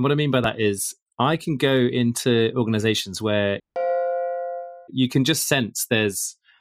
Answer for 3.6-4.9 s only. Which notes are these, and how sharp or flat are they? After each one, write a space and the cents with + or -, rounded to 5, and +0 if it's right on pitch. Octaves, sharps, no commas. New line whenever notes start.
C5 +0 F5 -10